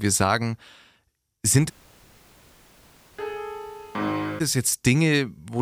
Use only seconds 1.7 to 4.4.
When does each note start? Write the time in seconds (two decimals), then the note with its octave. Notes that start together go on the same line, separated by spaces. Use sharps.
3.18 G#4 A4
3.95 G#1 G#2 C4